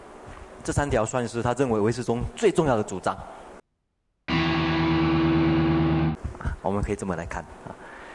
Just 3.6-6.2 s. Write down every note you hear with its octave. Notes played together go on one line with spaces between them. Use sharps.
D#2 E3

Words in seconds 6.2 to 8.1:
我们可以这么来看啊。